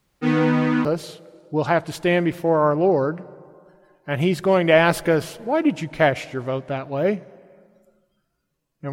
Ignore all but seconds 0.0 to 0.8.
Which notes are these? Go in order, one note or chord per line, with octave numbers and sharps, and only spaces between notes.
D#3 B3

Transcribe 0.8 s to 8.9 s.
us, will have to stand before our Lord, and He's going to ask us, Why did you cast your vote that way? And